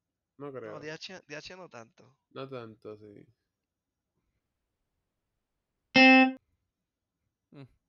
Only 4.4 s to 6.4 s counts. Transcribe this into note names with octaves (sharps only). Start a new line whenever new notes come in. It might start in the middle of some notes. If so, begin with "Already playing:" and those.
C4